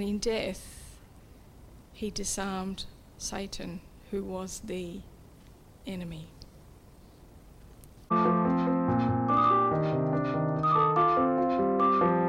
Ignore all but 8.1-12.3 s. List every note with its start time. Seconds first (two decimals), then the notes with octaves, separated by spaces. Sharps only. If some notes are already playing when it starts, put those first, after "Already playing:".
Already playing: F3 A3 D6
8.25 F3
8.45 C4
8.67 C4
8.88 A#2
9.08 A#2
9.29 D4 D6
9.37 D#6
9.44 D6
9.50 G4
9.71 D#3
9.92 C3
10.13 D4
10.34 D#3
10.55 D#4
10.63 D#6
10.71 D6
10.75 A4 D#6
10.96 F4 D6
11.17 C4
11.38 F4
11.59 G3
11.79 C4 D6
12.01 F3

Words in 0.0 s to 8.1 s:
in death, he disarmed Satan, who was the enemy.